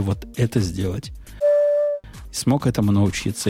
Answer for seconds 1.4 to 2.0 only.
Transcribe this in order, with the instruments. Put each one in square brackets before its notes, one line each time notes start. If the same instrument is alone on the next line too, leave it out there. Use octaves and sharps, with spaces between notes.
[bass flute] D5